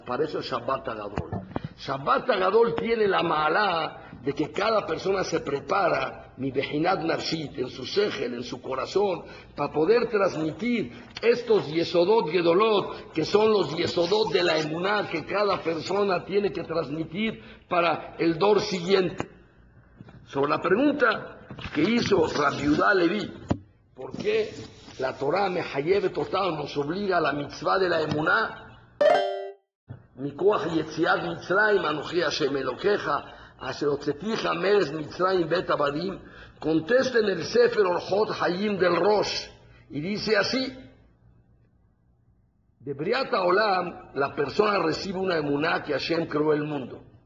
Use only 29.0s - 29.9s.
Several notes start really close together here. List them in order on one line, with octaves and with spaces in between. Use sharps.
D5 D#5 F5 G4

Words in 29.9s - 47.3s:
מכוח יציאת מצרים, אנוכי השם אלוקיך, contesta en el Sefer Orjot Hayim del Rosh y dice así, de Briata Olam la persona recibe una emuná que Hashem creó el mundo,